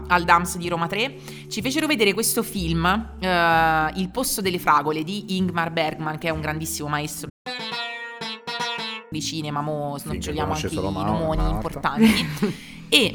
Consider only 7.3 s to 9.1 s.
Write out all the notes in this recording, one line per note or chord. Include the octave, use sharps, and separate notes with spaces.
B3
A3
A#3
A3
A#3
A#3
A3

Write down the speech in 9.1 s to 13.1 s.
di cinema. Mo snoccioliamo conosce anche i nomoni Marta. importanti. e